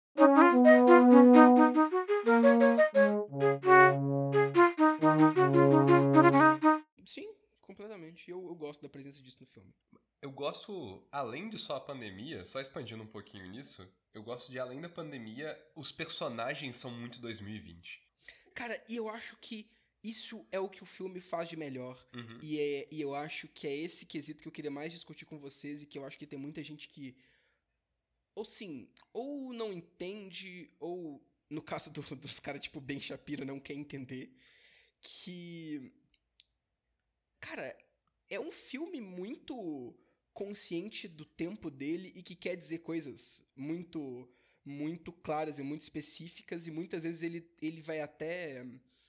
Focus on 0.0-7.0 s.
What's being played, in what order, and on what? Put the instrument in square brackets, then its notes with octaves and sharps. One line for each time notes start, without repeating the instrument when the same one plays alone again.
[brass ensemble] C#4 [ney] D#4
[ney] D#4
F4
[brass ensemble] B3
[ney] D#5
F4
C#4
D#4
D#4
D#4
F#4
G#4
[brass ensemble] A#3 [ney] A#4
[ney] C#5
C#5
D#5
[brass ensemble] G#3 [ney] C#5
[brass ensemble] C#3
[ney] G#4
[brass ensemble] C#3 [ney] F#4
[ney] G#4
F4
D#4
[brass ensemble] D#3 [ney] D#4
[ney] D#4
[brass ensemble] C#3 [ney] F#4
[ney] F4
D#4
F4
D#4
F4
C#4
D#4
D#4